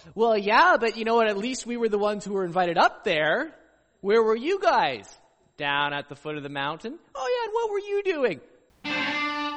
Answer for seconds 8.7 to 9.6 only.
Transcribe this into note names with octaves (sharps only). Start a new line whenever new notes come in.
D4
C5
D4
C#4
D4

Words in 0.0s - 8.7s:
well, yeah, but you know what? At least we were the ones who were invited up there. Where were you guys? Down at the foot of the mountain. Oh yeah, and what were you doing?